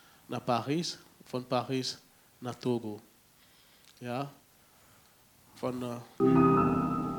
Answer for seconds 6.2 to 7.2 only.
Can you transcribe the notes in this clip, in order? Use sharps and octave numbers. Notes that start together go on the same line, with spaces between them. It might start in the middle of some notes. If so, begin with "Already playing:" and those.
Already playing: C3 E3 G3 D#6
D#6
D#6
E6